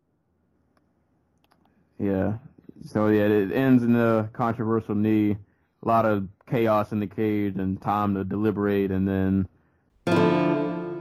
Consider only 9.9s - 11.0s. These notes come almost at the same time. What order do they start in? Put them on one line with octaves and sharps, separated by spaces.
F3 E4 D3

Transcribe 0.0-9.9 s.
Yeah. So yeah, it ends in a controversial knee. A lot of chaos in the cage and time to deliberate, and then